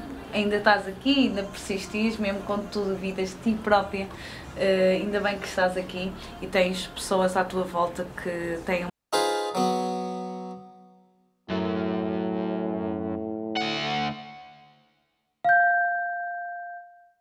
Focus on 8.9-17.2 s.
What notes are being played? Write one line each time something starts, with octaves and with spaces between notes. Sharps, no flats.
D#4 F4 G#4 B4 C5
F#3 B3
F#2 A2
D2 F#5
F5 G6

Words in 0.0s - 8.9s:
ainda estás aqui, ainda persistis, mesmo quando tu duvidas de ti própria, uh, ainda bem que estás aqui e tens pessoas à tua volta que têm o